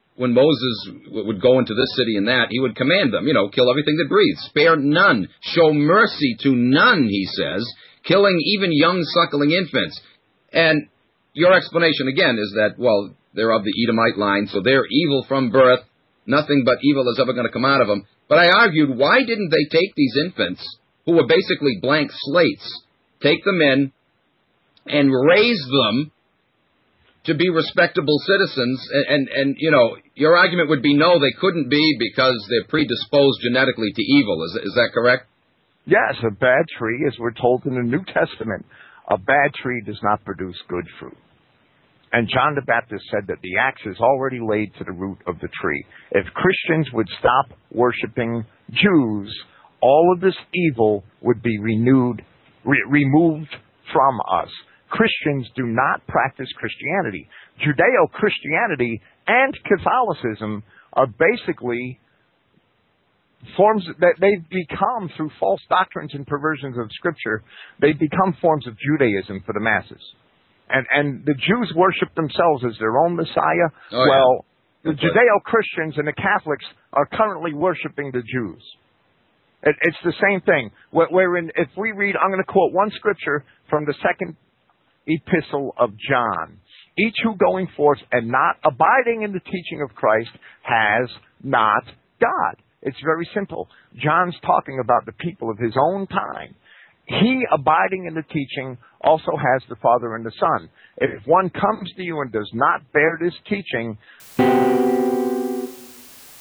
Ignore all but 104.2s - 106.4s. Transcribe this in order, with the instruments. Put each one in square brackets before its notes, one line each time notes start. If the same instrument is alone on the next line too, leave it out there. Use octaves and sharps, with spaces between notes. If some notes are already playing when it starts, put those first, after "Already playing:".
[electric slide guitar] B3 C4 F#4 G4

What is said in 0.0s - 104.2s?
when Moses would go into this city and that? He would command them, you know, kill everything that breathes, spare none, show mercy to none, he says, killing even young suckling infants. And your explanation again is that, well, they're of the Edomite line, so they're evil from birth. Nothing but evil is ever going to come out of them. But I argued, why didn't they take these infants, who were basically blank slates, take them in and raise them to be respectable citizens? And, and, and you know, your argument would be no, they couldn't be because they're predisposed genetically to evil. Is, is that correct? Yes, a bad tree, as we're told in the New Testament, a bad tree does not produce good fruit. And John the Baptist said that the axe is already laid to the root of the tree. If Christians would stop worshiping Jews, all of this evil would be renewed, re- removed from us. Christians do not practice Christianity. Judeo Christianity and Catholicism are basically forms that they've become through false doctrines and perversions of Scripture, they've become forms of Judaism for the masses and and the Jews worship themselves as their own Messiah. Oh, well, yeah. the Judeo Christians and the Catholics are currently worshiping the Jews. It, it's the same thing. Wherein, if we read, I'm going to quote one scripture from the second epistle of John. Each who going forth and not abiding in the teaching of Christ has not God. It's very simple. John's talking about the people of his own time he abiding in the teaching also has the Father and the Son. If one comes to you and does not bear this teaching,